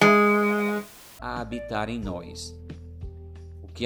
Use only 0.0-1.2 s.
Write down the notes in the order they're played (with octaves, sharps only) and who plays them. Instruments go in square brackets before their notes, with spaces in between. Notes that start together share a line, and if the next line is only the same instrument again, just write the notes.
[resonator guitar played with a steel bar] G#3